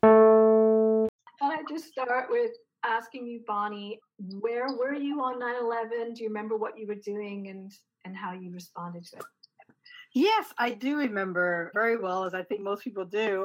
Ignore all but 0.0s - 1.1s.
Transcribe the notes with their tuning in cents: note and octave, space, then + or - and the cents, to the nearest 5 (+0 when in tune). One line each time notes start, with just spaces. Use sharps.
A3 +0 A4 +0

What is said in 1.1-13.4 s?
Can I just start with asking you, Bonnie, where were you on 9 11? Do you remember what you were doing and, and how you responded to it? Yes, I do remember very well, as I think most people do.